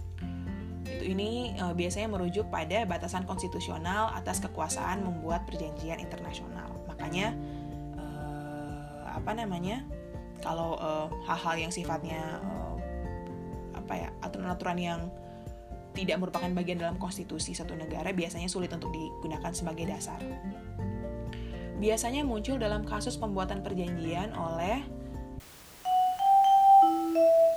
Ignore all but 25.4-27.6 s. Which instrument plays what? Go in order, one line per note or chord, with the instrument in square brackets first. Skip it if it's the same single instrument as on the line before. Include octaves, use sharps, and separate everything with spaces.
[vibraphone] F#5
G5
G5
E4
E5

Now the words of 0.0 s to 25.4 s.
Itu ini uh, biasanya merujuk pada batasan konstitusional atas kekuasaan membuat perjanjian internasional. Makanya apa namanya kalau uh, hal-hal yang sifatnya uh, apa ya aturan-aturan yang tidak merupakan bagian dalam konstitusi satu negara biasanya sulit untuk digunakan sebagai dasar. Biasanya muncul dalam kasus pembuatan perjanjian oleh